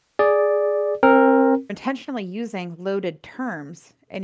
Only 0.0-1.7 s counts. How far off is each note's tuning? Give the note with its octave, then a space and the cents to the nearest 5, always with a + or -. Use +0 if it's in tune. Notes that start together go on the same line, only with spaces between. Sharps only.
G#4 +0 D5 +0
C4 +30 A#4 +0